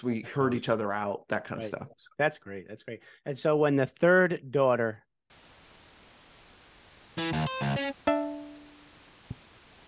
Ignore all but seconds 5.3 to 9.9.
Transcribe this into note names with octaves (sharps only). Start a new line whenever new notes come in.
E3
D#2
C5
C#2
C#4
D4 E5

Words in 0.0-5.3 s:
We heard each other out, that kind right. of stuff. That's great. That's great. And so when the third daughter